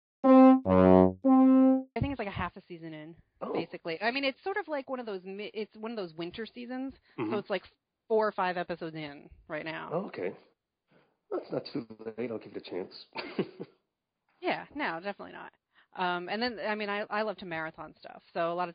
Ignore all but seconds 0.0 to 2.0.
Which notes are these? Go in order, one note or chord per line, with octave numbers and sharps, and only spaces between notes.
C4
F#2
C4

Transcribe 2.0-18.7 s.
I think it's like a half a season in, Oh. basically. I mean, it's sort of like one of those. It's one of those winter seasons, Mhm. so it's like four or five episodes in right now. Oh, okay. That's not too late. I'll give it a chance. Yeah, no, definitely not. Um, and then, I mean, I I love to marathon stuff, so a lot of